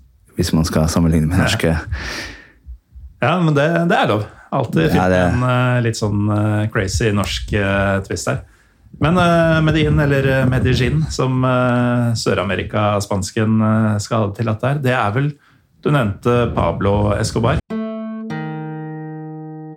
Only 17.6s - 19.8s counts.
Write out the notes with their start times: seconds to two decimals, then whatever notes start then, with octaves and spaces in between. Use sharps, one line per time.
17.70 A3
18.30 D#3